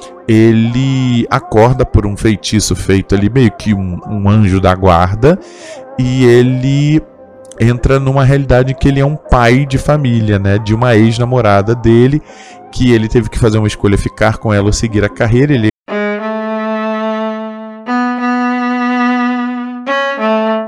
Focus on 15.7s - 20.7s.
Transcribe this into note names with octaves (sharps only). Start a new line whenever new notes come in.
G#3
A3
B3
B3
C#4
A3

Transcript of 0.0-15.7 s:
ele acorda por um feitiço feito ali, meio que um, um anjo da guarda, e ele entra numa realidade em que ele é um pai de família, né, de uma ex-namorada dele, que ele teve que fazer uma escolha ficar com ela ou seguir a carreira, ele